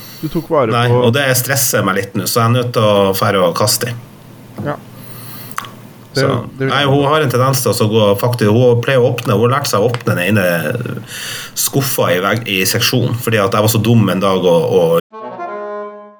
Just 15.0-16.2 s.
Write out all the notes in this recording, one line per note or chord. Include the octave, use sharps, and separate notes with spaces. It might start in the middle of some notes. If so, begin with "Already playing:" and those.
A3
B2
F#3
F4
G#3